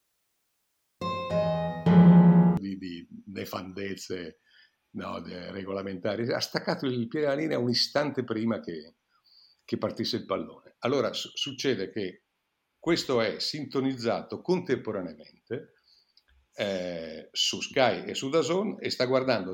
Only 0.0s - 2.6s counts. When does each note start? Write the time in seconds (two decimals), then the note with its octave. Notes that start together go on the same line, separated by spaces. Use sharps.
1.01 C5
1.30 E2 D#5
1.86 D#2 E3 F3 G3 G#3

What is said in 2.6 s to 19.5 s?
di, di nefandezze no, regolamentari, ha staccato il piede dalla linea un istante prima che, che partisse il pallone. Allora su- succede che questo è sintonizzato contemporaneamente eh, su Sky e su Dazon e sta guardando